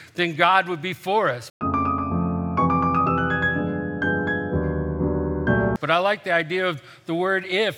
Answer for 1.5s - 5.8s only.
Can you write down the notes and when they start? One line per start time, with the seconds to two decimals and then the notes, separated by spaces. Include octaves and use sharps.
1.61 F2 C#3 F3 A3 D#6
1.74 D6
1.85 D#6
1.98 D6
2.10 F2 C#3 F3 A3
2.57 F2 C3 E3 C#6
2.70 D6
2.82 D6
2.95 D#6
3.06 F2 C3 E3 E6
3.18 F#6
3.30 G#6
3.42 G#6
3.55 G2 D3 F3 G#3 B3
4.02 G2 D3 F3 G#3 B3 G6
4.27 G#6
4.51 D#2 D3 F#3 B3
4.98 D#2 D3 F#3 B3
5.47 C2 A#2 F#3 A3 G6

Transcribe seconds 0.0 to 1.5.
then God would be for us.